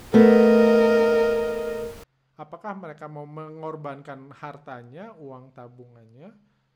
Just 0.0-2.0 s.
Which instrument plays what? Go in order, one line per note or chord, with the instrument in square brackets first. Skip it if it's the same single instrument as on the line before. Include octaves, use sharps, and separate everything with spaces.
[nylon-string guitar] A3 B3 [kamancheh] A#4 D#5